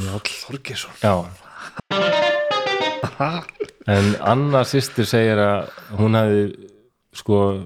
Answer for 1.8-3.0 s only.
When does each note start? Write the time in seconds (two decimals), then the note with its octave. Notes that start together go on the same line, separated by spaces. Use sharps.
1.92 G3 D5
2.02 F3
2.13 D#4
2.22 F4
2.51 G#4 C5
2.67 G4 B4
2.81 D#4 C5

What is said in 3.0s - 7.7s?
En Anna sýstir segir að hún hefði sko